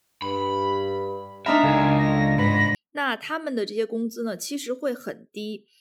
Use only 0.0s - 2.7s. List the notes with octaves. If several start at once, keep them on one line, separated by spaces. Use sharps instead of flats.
G2 B5
D4 D#4 E5 A#5 B5 F6
C#2 F#2 A4 F5 G#5
A#6
G#2 B5 A#6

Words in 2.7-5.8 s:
那他们的这些工资呢，其实会很低。